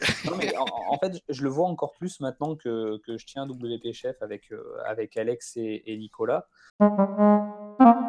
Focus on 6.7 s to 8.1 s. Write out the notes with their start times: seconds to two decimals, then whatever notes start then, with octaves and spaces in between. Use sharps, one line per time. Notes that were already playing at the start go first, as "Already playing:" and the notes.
6.81 G#3
6.98 G3
7.14 G#3
7.80 C4
7.85 A#3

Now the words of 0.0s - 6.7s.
Non, mais en, en, fait, je le vois encore plus maintenant que, que je tiens WP Chef avec, euh, avec Alex et, et Nicolas.